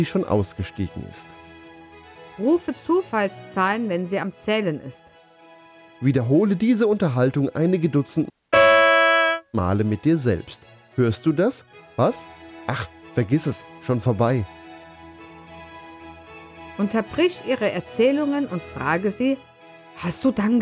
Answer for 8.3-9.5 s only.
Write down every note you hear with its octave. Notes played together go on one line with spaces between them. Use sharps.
E4 C#5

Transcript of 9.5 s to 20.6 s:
Male mit dir selbst. Hörst du das? Was? Ach, vergiss es, schon vorbei. Unterbrich ihre Erzählungen und frage sie, hast du dann